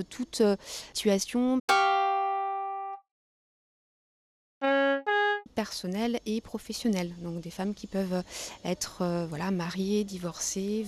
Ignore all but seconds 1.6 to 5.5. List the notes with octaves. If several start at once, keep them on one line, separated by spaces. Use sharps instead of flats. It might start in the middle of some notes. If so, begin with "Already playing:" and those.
G4 F5 C#6
C#4
G#4